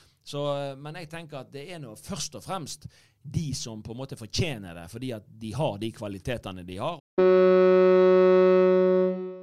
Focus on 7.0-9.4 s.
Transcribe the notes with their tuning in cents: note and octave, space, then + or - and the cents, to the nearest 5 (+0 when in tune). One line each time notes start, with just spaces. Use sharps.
F#3 -5